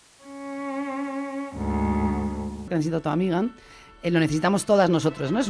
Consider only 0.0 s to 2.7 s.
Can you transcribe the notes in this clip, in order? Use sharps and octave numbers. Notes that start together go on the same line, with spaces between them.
C#4
D2 G#2